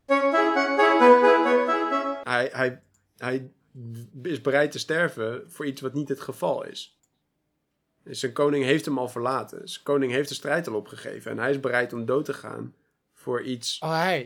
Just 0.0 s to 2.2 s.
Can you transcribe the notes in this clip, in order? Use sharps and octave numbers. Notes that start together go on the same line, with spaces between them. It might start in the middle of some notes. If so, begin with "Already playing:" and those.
C#4 C#5
E4 G#4 E5
C#4 F#5
E4 G#4 C#5
B3 B4
E4 G#4 B4
B3 C#5
E4 G#4 E5
C#4 E5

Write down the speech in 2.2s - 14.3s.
Hij, hij, hij is bereid te sterven voor iets wat niet het geval is. Dus zijn koning heeft hem al verlaten. Zijn koning heeft de strijd al opgegeven. En hij is bereid om dood te gaan voor iets Oh, hij.